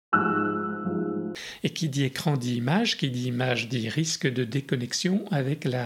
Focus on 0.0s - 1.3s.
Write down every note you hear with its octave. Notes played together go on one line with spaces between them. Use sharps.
G#2 F3 G#3 E6 F#6
G#2 F3 G#3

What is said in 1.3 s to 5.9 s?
Et qui dit écran dit image, qui dit image dit risque de déconnexion avec la